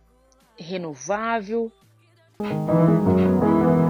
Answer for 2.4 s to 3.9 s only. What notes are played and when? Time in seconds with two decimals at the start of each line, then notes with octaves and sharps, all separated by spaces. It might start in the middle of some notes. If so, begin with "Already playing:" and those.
Already playing: G#3
2.50 D#3
2.68 E3 D#4
2.88 G#3
3.05 F#2 F#3
3.24 B3
3.42 E3 G#3
3.60 B3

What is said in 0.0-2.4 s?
renovável,